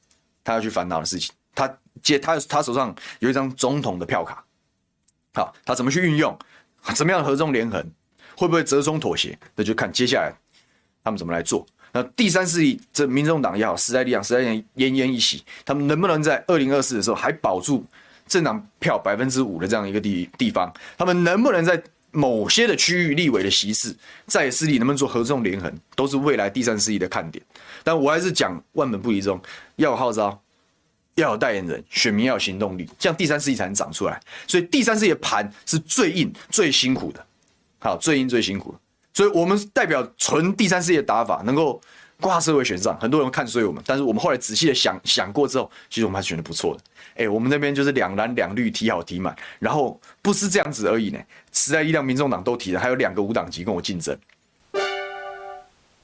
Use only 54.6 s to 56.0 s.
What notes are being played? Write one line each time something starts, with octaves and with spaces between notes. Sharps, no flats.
G4 D5 F5 F#5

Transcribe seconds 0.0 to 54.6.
他要去烦恼的事情。他接他他手上有一张总统的票卡，好，他怎么去运用？怎么 样合纵连横？会不会折中妥协？那就看接下来他们怎么来做。那第三势力，这民众党也好，时代力量、时代力量奄奄一息，他们能不能在二零二四的时候还保住政党票百分之五的这样一个地地方？他们能不能在某些的区域立委的席次，在野势力能不能做合纵连横，都是未来第三势力的看点。但我还是讲万本不离宗，要有号召，要有代言人，选民要有行动力，这样第三势力才能长出来。所以第三势力的盘是最硬、最辛苦的，好，最硬、最辛苦的。所以我们代表纯第三世界打法，能够挂社会选上，很多人看衰我们，但是我们后来仔细的想想过之后，其实我们还是选的不错的。哎、我们那边就是两蓝两绿提好提满，然后不是这样子而已呢。时代力量、民众党都提了，还有两个无党籍跟我竞争，